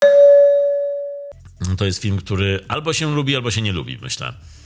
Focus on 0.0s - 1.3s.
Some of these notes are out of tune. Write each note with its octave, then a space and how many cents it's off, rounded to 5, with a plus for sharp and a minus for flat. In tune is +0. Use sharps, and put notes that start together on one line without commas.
C#5 +45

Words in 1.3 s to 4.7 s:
to jest film, który albo się lubi, albo się nie lubi, myślę.